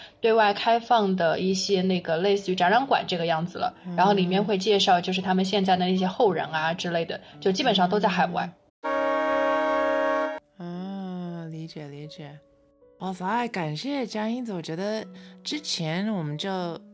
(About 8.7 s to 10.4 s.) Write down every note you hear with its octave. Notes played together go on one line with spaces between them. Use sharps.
C#4 D#4 A#4 C#5